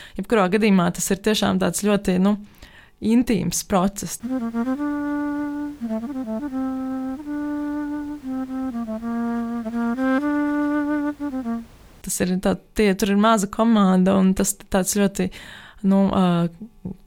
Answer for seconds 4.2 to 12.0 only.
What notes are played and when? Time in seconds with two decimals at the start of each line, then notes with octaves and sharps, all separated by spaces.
4.23 A#3
4.28 C4
4.40 A#3
4.53 A#3
4.65 C4
4.77 D4
5.80 A#3
5.88 A3
6.01 A#3
6.08 D4
6.13 C4
6.25 A3
6.40 D4
6.50 C4
7.18 D#4
7.24 D4
8.23 C4
8.47 C4
8.72 A#3
8.86 A3
9.00 A#3
9.64 A3
9.71 A#3
9.96 C4
10.20 D4
11.19 D4
11.31 C4
11.44 A#3